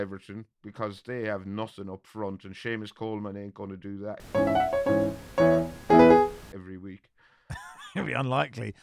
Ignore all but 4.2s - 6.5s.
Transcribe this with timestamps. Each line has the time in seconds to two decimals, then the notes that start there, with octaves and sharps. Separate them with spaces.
4.35 G#2 E3 C#4 C#5
4.47 E5
4.55 F#5
4.60 E5
4.73 C#5
4.86 G#2 E3 C#4 C#5
5.38 E2 E3 B3 E4 C#5
5.89 E2 E3 B3 E4 G#4
5.99 B4
6.10 G#4